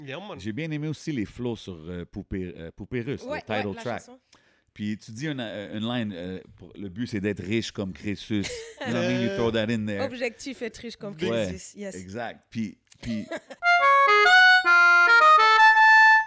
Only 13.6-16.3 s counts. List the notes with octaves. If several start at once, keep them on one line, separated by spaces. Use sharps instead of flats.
F5
C#5
G#4
F#5
F4
A#4
D#5
A4
A5
A5